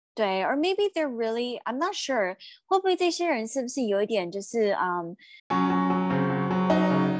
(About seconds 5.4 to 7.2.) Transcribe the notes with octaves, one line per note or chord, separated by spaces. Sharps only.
F#3 C#4
F#3
F#3
C#3 C4
F#3
F#3
F#3 D#4
C#3